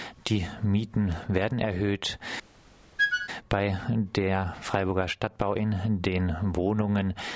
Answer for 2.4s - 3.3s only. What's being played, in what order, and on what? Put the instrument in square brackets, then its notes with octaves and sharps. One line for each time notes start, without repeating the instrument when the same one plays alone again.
[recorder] G#6
F#6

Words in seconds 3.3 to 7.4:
bei der Freiburger Stadtbau in den Wohnungen,